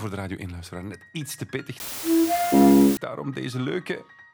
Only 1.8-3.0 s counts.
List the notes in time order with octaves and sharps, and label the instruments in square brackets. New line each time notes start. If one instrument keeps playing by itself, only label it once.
[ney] E4
F5
[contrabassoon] C#2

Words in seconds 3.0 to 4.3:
Daarom deze leuke